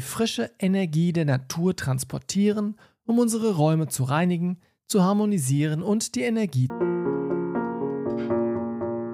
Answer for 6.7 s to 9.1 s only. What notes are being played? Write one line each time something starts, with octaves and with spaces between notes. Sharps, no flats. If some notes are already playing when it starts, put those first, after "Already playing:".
Already playing: F3 A#3
F3
C#3
F3
A#3
C#3
A#2
A#2
A#2
A#2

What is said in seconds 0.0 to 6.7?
frische Energie der Natur transportieren um unsere Räume zu reinigen, zu harmonisieren und die Energie